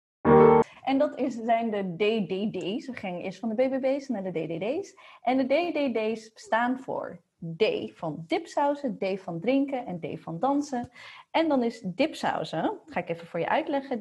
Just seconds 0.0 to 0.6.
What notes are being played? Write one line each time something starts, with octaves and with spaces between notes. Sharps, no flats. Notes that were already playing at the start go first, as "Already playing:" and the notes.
D#2 D#3 G3 A#3
A4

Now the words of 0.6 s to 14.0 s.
En dat is, zijn de DDD's. We gingen eerst van de BBB's naar de DDD's. En de DDD's staan voor D van dipsausen, D van drinken en D van dansen. En dan is dipsausen, dat ga ik even voor je uitleggen.